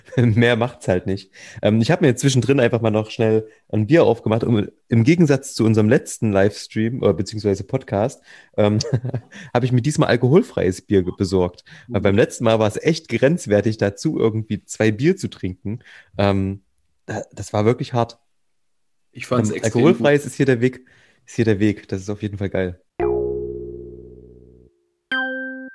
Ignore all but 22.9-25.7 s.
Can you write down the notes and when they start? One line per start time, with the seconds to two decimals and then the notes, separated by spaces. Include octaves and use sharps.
23.00 B1 F4 G#4
25.12 C4 G6